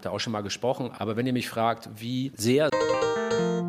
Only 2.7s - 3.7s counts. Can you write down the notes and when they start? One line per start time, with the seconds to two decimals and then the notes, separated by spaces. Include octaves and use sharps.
2.72 D#4 C5
2.81 A#4
2.89 G4 C5
3.02 A#4
3.16 A3
3.31 A#4
3.38 F3